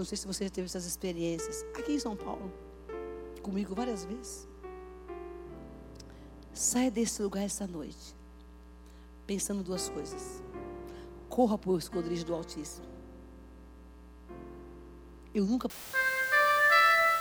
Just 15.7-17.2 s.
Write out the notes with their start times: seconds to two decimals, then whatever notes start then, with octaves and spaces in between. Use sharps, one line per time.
15.94 C5
16.32 D5
16.70 E5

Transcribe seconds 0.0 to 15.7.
não sei se você já teve essas experiências. Aqui em São Paulo. Comigo várias vezes. Saia desse lugar essa noite. Pensando duas coisas. Corra para o esconderijo do Altíssimo. Eu nunca